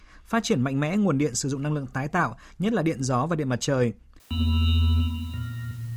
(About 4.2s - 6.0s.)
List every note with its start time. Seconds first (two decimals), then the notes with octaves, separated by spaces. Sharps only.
4.31 E2 A#3 B3
5.34 A#2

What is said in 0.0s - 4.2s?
Phát triển mạnh mẽ nguồn điện sử dụng năng lượng tái tạo, nhất là điện gió và điện mặt trời.